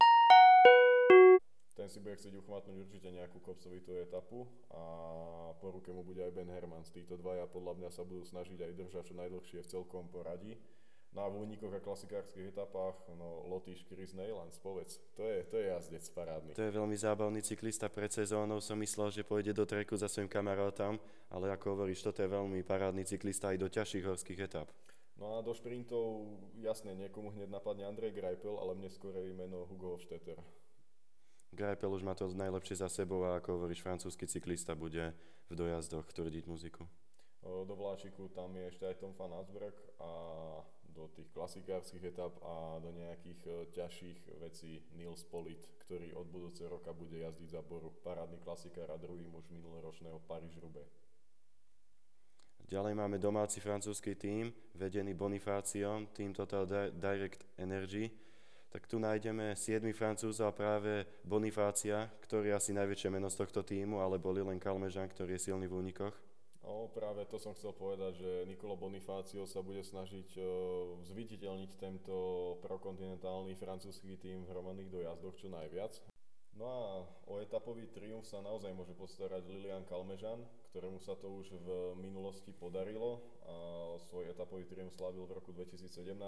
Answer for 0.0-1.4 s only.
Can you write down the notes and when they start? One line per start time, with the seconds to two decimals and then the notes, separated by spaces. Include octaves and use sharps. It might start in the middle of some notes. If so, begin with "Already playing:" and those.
0.01 A#5
0.30 F#5
0.65 B4
1.10 F#4